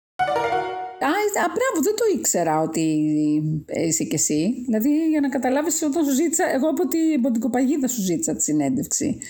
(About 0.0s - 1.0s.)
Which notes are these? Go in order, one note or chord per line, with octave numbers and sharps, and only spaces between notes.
F#5
D5
A#4
F5
F#4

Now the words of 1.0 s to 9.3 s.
Α, α, μπράβο, δεν το ήξερα ότι είσαι κι εσύ. Δηλαδή για να καταλάβεις όταν σου ζήτησα. Εγώ από την Ποντικοπαγίδα σου ζήτησα τη συνέντευξη.